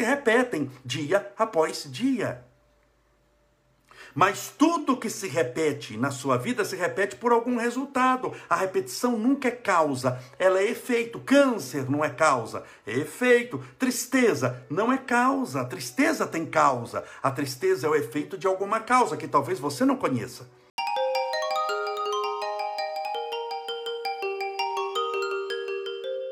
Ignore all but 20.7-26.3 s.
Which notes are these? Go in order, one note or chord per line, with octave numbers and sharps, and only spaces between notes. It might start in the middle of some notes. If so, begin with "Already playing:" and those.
G5 A#5
G#5
C5
G5 A#5
D#5
C#6
G5
D#6
G#4 F6
G5
D#6
G#4
C6
G5 A#5
D#5 G#5
G5 G#5
D#5 G5
G5
G#5
A#4
A#4 A#5
G5
A#4
A#4
G5
G4
G5
G5 A#5
G4 C#6
A#4 D#6
G4
F6
G4
A#4 G#6
G4
A#4
C5